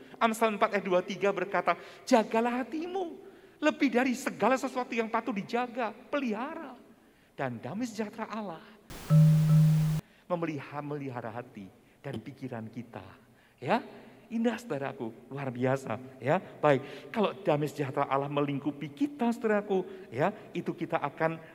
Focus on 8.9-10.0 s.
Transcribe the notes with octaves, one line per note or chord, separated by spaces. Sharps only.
D#3
D#3